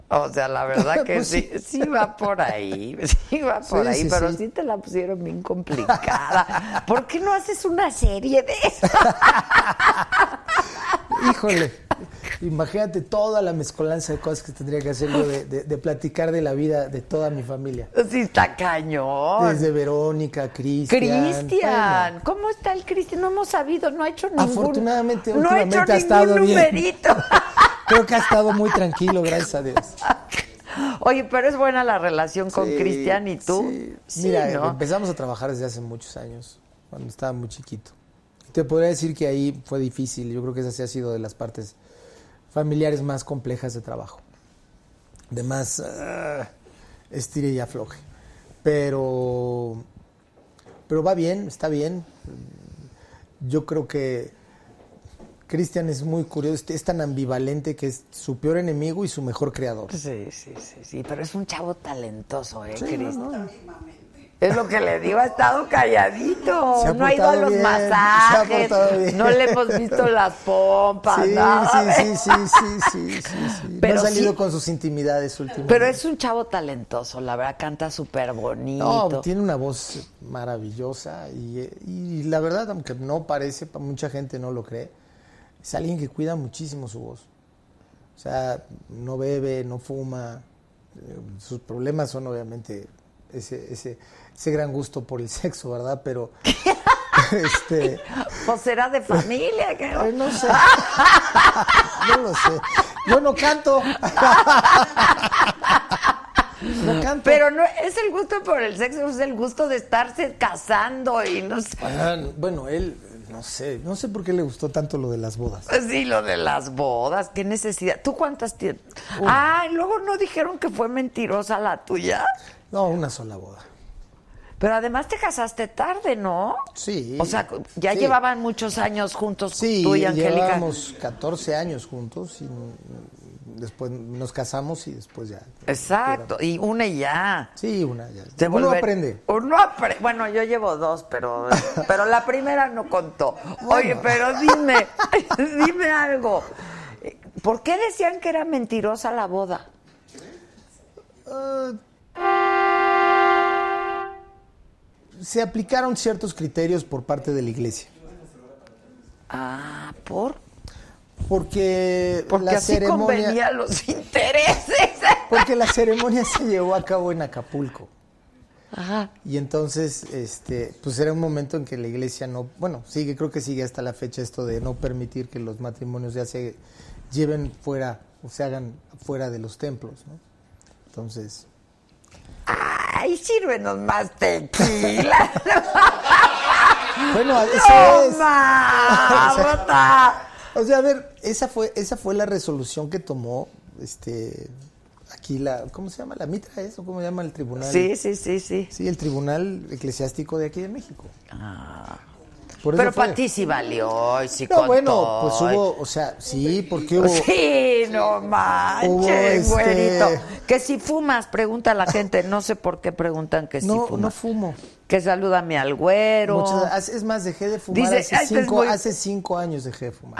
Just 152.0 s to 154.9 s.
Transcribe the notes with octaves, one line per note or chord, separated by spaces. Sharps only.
F4 G4